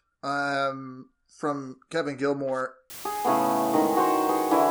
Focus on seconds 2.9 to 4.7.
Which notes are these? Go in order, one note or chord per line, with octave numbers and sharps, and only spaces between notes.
G#4
A2 C#3 A3 B3
D#3 G#3 G#5 A#5
F#4 C5 C#5
G#4 B4
D3 E3 E4